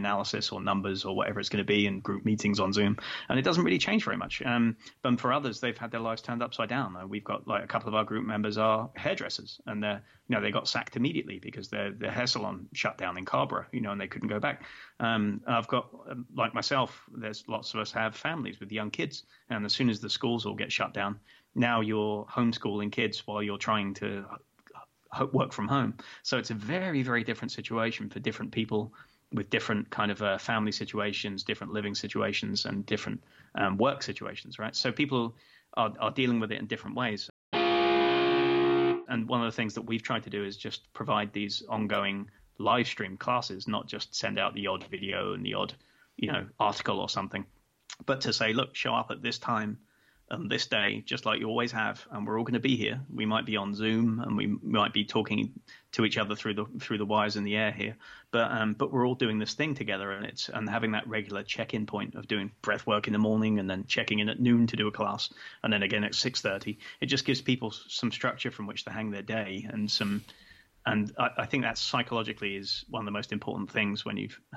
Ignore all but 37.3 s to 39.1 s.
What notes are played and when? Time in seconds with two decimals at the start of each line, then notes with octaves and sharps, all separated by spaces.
37.54 F4 G#4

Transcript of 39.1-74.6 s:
And one of the things that we've tried to do is just provide these ongoing live stream classes, not just send out the odd video and the odd, you know, article or something, but to say, look, show up at this time and this day, just like you always have, and we're all going to be here. We might be on Zoom, and we might be talking to each other through the through the wires in the air here, but um, but we're all doing this thing together, and it's and having that regular check-in point of doing breath work in the morning, and then checking in at noon to do a class, and then again at six thirty. It just gives people some structure from which to hang their day, and some. And I, I think that psychologically is one of the most important things when you've